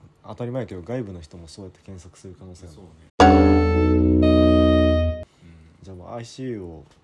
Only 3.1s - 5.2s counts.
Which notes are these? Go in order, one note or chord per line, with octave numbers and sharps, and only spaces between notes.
E2 G2 C#4 A4 C#5 F#5
B1
D#5